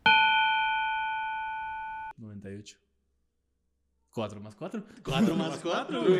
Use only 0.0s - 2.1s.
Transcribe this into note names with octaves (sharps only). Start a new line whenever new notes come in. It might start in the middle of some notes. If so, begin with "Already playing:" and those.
A5 F#6 D7 D#7 G7